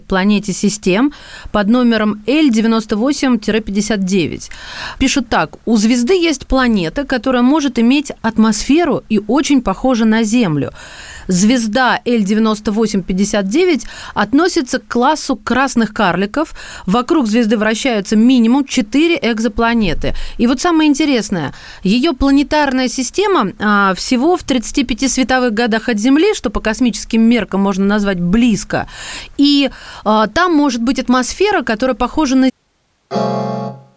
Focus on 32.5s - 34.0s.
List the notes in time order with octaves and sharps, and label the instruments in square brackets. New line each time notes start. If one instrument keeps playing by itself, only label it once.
[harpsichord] C3 F3 G3 A3 C#4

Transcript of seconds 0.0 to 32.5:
планете систем под номером L98-59. Пишут так. У звезды есть планета, которая может иметь атмосферу и очень похожа на Землю звезда L9859 относится к классу красных карликов. Вокруг звезды вращаются минимум 4 экзопланеты. И вот самое интересное. Ее планетарная система а, всего в 35 световых годах от Земли, что по космическим меркам можно назвать близко. И а, там может быть атмосфера, которая похожа на